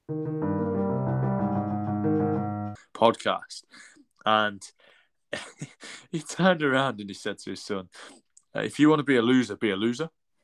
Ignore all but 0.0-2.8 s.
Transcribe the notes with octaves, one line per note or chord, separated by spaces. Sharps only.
D#3
D#3
G2
A#3
G3
C3
C2
G3
G#2
G#2
G#2
G#2
D#3
G#2
G#2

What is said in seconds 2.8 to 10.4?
podcast, and he turned around and he said to his son, uh, "If you want to be a loser, be a loser.